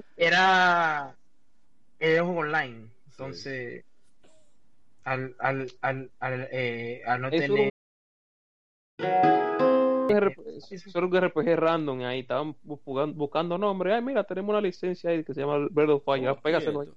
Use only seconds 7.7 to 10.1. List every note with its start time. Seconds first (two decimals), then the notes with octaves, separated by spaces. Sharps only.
8.99 F#3 A#4 B4
9.23 E4 G#4 B4
9.59 C4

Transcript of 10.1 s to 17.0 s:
un RP eso era un RPG random ahí. Estaban bu- buscando, buscando nombres. Ay, mira, tenemos una licencia ahí que se llama Breath of Fire. Oh, Pégaselo ahí.